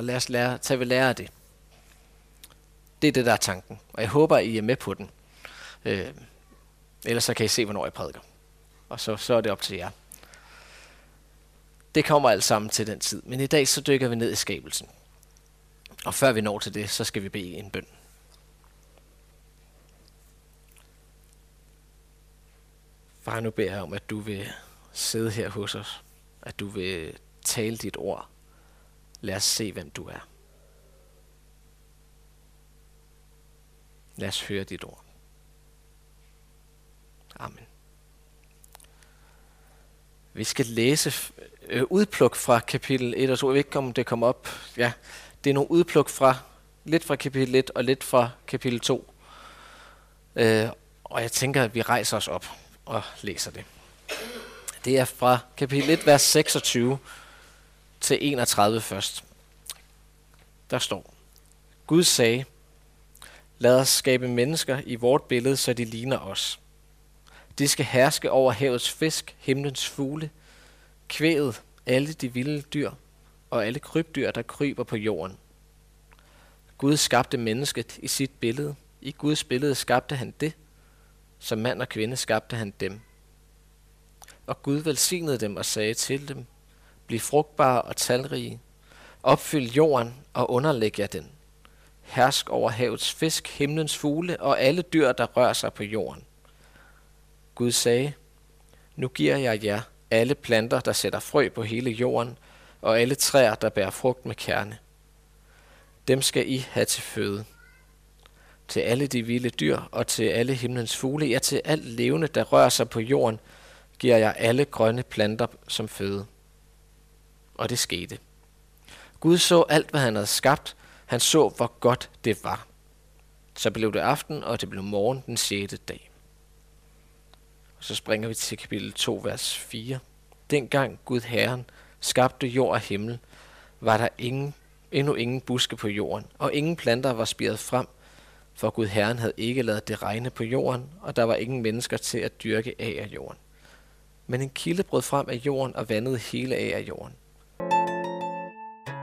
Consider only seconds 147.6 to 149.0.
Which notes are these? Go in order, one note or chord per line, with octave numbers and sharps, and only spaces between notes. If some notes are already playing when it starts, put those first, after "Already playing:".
Already playing: F3 A3 C#4
A5
A5
A#5
A5
C#3 E3